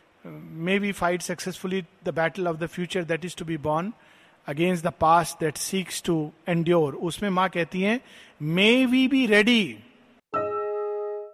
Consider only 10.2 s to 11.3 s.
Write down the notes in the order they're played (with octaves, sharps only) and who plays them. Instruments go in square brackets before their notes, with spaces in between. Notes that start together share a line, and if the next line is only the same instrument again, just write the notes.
[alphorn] G#4 [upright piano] D#5 E6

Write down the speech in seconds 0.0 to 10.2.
may we fight successfully the battle of the future that is to be born against the past that seeks to endure उसमें माँ कहती है may we be ready